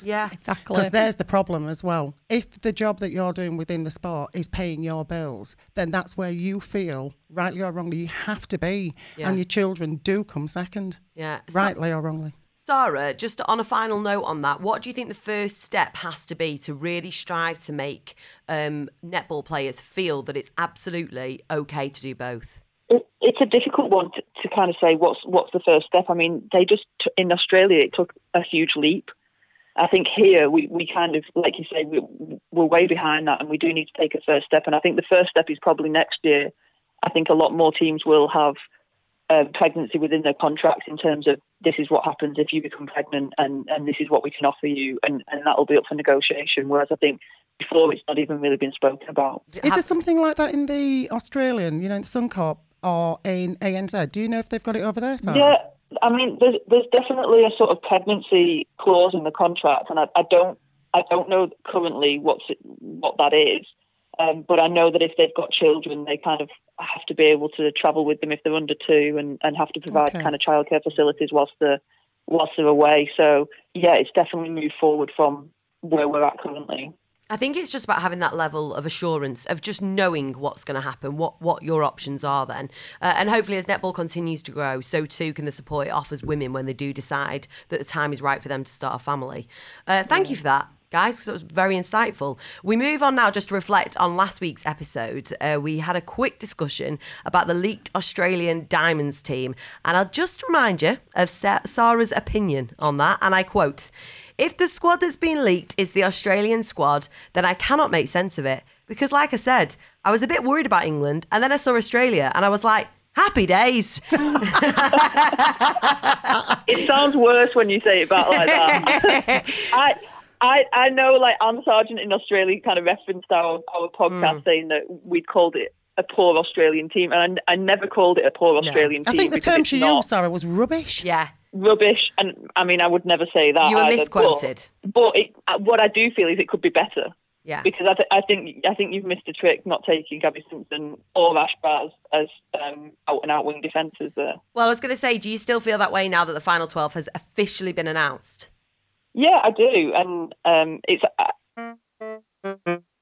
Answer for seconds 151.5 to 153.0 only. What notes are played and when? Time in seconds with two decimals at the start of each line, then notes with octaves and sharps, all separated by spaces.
151.57 A#3
152.01 A3
152.45 G3
152.66 F3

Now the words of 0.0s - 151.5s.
Yeah. Exactly. Because there's the problem as well. If the job that you're doing within the sport is paying your bills, then that's where you feel, rightly or wrongly, you have to be. Yeah. And your children do come second, Yeah. So- rightly or wrongly. Sarah, just on a final note on that, what do you think the first step has to be to really strive to make um, netball players feel that it's absolutely okay to do both? It, it's a difficult one to, to kind of say what's what's the first step. I mean, they just in Australia it took a huge leap. I think here we, we kind of like you say we, we're way behind that, and we do need to take a first step. And I think the first step is probably next year. I think a lot more teams will have um, pregnancy within their contracts in terms of this is what happens if you become pregnant, and, and this is what we can offer you, and, and that will be up for negotiation. Whereas I think before it's not even really been spoken about. Is there something like that in the Australian, you know, in Suncorp or in ANZ? Do you know if they've got it over there? Sarah? Yeah, I mean, there's there's definitely a sort of pregnancy clause in the contract, and I, I don't I don't know currently what's it, what that is, um, but I know that if they've got children, they kind of have to be able to travel with them if they're under two, and, and have to provide Okay. kind of childcare facilities whilst they're whilst they're away. So yeah, it's definitely moved forward from where we're at currently. I think it's just about having that level of assurance of just knowing what's going to happen, what what your options are then, uh, and hopefully as netball continues to grow, so too can the support it offers women when they do decide that the time is right for them to start a family. Uh, thank you for that. Guys, 'cause it was very insightful. We move on now just to reflect on last week's episode. Uh, we had a quick discussion about the leaked Australian Diamonds team, and I'll just remind you of Sa- Sarah's opinion on that. And I quote If the squad that's been leaked is the Australian squad, then I cannot make sense of it. Because, like I said, I was a bit worried about England, and then I saw Australia, and I was like, happy days. It sounds worse when you say it back like that. I, I, I know, like Anne Sargeant in Australia kind of referenced our, our podcast saying that we'd called it a poor Australian team, and I, I never called it a poor Australian I team. I think the term she used, Sarah, was rubbish. yeah. rubbish, and I mean, I would never say that. You were either, misquoted. But, but it, uh, what I do feel is it could be better. Yeah. Because I, th- I think I think you've missed a trick not taking Gabby Simpson or Ash Baz as um, out and out wing defences there. Well, I was going to say, do you still feel that way now that the final 12 has officially been announced? Yeah, I do, and um, it's I